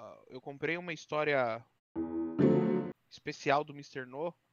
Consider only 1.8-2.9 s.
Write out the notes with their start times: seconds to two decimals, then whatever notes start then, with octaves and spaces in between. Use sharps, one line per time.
1.96 E2
2.39 D3 F3 F#3 A3 C4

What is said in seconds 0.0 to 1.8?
eu, comprei uma história